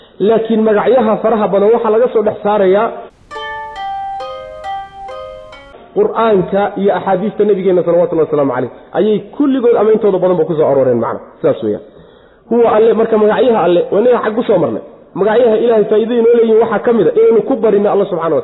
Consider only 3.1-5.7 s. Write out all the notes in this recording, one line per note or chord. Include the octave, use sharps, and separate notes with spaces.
A4 D5
G4
C5 D#5
G4
C5 D#5
C#4